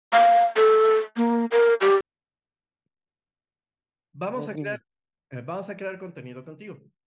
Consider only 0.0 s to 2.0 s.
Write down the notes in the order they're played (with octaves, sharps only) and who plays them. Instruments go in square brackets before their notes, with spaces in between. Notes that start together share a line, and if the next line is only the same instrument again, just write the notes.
[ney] F5
A4
A#3
A#4
G4